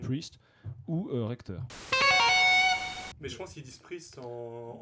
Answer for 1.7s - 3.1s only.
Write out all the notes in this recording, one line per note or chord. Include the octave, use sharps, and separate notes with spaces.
C5
C#5
F#5
A#4
F#5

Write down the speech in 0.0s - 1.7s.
priest, ou euh, recteur.